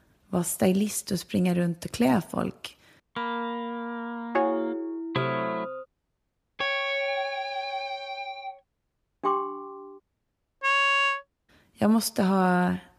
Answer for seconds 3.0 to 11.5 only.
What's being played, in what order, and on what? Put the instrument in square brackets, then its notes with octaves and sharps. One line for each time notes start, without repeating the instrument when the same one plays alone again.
[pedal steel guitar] A#3 [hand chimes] B5
[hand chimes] E4 [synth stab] F#4 G#4 C#5
[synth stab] C3 [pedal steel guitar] F#3 A3 E4 [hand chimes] C5 D#6 F6
[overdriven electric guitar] C#5 [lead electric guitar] G5
[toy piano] D4 G4 G5 C6 D6
[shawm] C#5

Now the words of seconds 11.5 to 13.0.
Jag måste ha